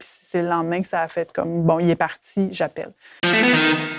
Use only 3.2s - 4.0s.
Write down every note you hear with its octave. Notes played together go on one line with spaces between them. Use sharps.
F3
A3
B3
D#3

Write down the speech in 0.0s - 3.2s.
Puis c'est le lendemain que ça a fait comme, bon, il est parti, j'appelle.